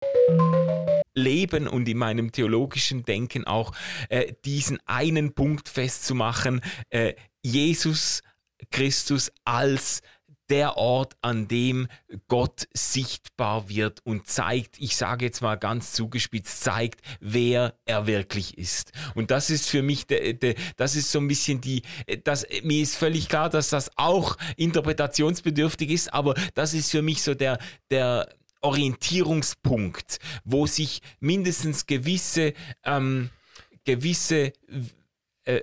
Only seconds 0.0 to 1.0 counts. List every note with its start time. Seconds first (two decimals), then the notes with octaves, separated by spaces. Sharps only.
0.02 C#5
0.15 B4
0.28 E3
0.39 C6
0.53 C5
0.68 D#5
0.87 D5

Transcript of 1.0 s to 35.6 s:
Leben und in meinem theologischen Denken auch äh, diesen einen Punkt festzumachen, äh, Jesus Christus als der Ort, an dem Gott sichtbar wird und zeigt, ich sage jetzt mal ganz zugespitzt, zeigt, wer er wirklich ist. Und das ist für mich, de, de, das ist so ein bisschen die, das, mir ist völlig klar, dass das auch interpretationsbedürftig ist, aber das ist für mich so der, der Orientierungspunkt, wo sich mindestens gewisse, ähm, gewisse äh,